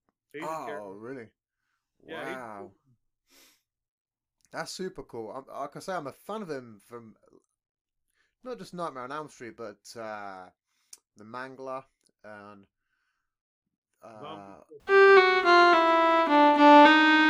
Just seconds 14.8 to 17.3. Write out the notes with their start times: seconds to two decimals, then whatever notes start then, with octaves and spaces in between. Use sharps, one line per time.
14.89 G4
15.17 F#4
15.45 F4
15.73 E4
16.28 D4
16.57 D4
16.85 D#4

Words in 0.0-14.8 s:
He's oh, really? Yeah, wow. cool. That's super cool. I'm, like I say, I'm a fan of him from not just Nightmare on Elm Street, but uh, The Mangler and uh, Zombie